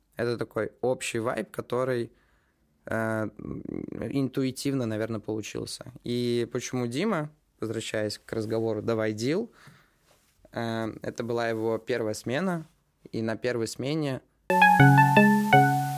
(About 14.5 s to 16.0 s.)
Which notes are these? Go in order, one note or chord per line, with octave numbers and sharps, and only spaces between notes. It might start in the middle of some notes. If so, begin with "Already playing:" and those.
Already playing: F#3 A5
G#5
C#3 F#5
A5
G#3 A5
C#3 F#5